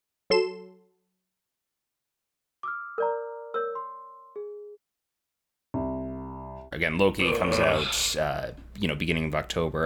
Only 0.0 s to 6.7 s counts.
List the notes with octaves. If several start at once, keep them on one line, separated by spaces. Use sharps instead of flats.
F#3 A4 C6 E7
D6 E6 F6
A#4 D5 A#5
A#4 C#5 E6
C6
G#4
C2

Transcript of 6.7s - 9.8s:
Again, Loki comes out, uh, you know, beginning of October.